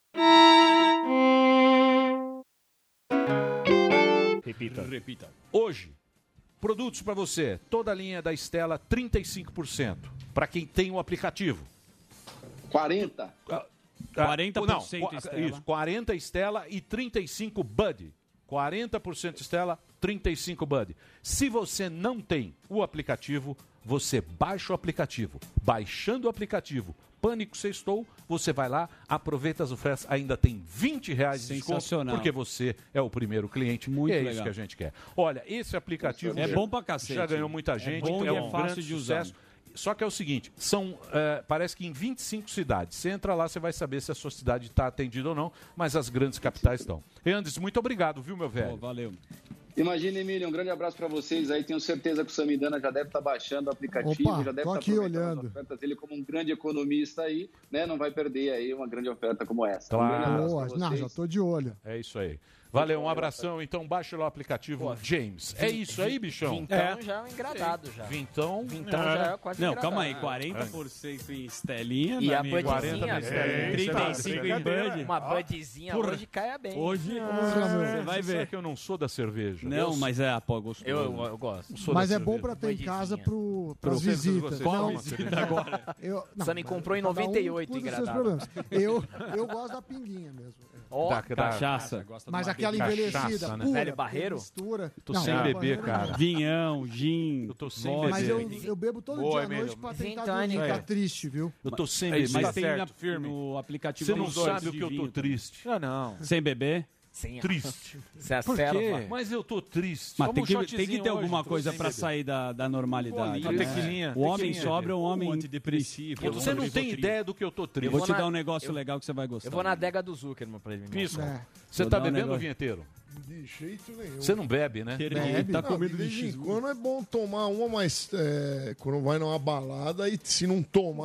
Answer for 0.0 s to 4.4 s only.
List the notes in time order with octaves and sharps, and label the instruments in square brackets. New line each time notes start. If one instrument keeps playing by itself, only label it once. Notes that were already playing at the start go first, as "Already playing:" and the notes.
[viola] E4 A#5
C4
[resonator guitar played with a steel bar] B3 C#4 E4 [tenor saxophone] B4
[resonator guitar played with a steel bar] C#3 G#3
[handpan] G3 F4 G4 [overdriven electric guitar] C5 C#5
[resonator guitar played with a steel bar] F3 G5 [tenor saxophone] D4 [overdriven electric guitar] A4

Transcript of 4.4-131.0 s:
Repita. Repita. Hoje, produtos para você. Toda a linha da Estela, 35%. Para quem tem o aplicativo. 40. Ah, 40% não, Estela. Isso, 40 Estela e 35 Bud. 40% Estela, 35 Bud. Se você não tem o aplicativo, você baixa o aplicativo. Baixando o aplicativo Pânico Sextou, você vai lá, aproveita as ofertas, ainda tem 20 reais de desconto, porque você é o primeiro cliente. Muito é isso legal. que a gente quer. Olha, esse aplicativo É já- bom pra cacete. já ganhou muita É gente, bom e um é fácil grande de usar. sucesso. Só que é o seguinte, são, é, parece que em 25 cidades. Você entra lá, você vai saber se a sua cidade está atendida ou não, mas as grandes capitais estão. Eandres, muito obrigado, viu, meu velho? valeu. Imagina, Emílio, um grande abraço para vocês aí. Tenho certeza que o Samidana já deve estar baixando o aplicativo, Opa, já deve estar aqui aproveitando olhando. as ofertas dele como um grande economista aí, né? Não vai perder aí uma grande oferta como essa. Um Claro. abraço Boa, não, já tô de olho. É isso aí. Valeu, um abração. Então baixa lá o aplicativo James. É isso aí, bichão? Vintão já é um engradado já. Vintão. Vintão já é quase Não, engradado. calma aí, 40% em Estelinha. E a budzinha, 35 em Bud. Uma budzinha Porra. hoje caia bem. Hoje, Ah, você vai ver. que eu não sou da cerveja. Não, Eu- mas é, pô, gostoso. Eu, eu gosto. sou Mas é bom cerveja. pra ter em casa pro, Pro- pras visitas. Você Não, toma cerveja agora? Eu, não, Sammy comprou em cada um 98 cuida dos seus engradado. Eu, eu gosto da pinguinha mesmo. Da- da- Cachaça. Mas aquela Cachaça, envelhecida, né? pura, Velho Barreiro? Mistura. Tô Não, sem beber, não. cara. Vinhão, gin. Eu tô sem vodka. Mas eu, eu bebo todo Boa, dia à Emílio. noite pra tentar dormir. Tá triste, viu? Eu tô sem É, beber. mas Tá tem certo, na- firme. no aplicativo Você não sabe o que eu tô triste. Ah, não. Sem beber? Sem Triste. Você Por selva. quê? Mas eu tô triste. Mas tem um que, tem que ter hoje, alguma tô coisa beber. sair da, da normalidade. Uma né? tequilinha, O homem tequilinha. sobra um homem antidepressivo. Você não tem ideia do que eu tô triste. Eu vou vou te dar um negócio eu- legal que você vai gostar. Eu vou na adega do Zuckerman pra ele me Pisco. É. Você tá um bebendo, negócio. vinheteiro? De jeito nenhum. Você não bebe, né? Ele Bebe. tá Não, com medo de vez em X. quando é bom tomar uma, mas é, quando vai numa balada e se não tomar,